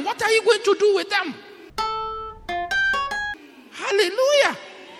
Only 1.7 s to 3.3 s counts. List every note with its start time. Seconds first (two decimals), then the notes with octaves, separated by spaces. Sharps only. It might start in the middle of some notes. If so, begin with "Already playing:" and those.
1.78 A4
2.49 F4
2.71 G5
2.93 C#5
3.11 G#5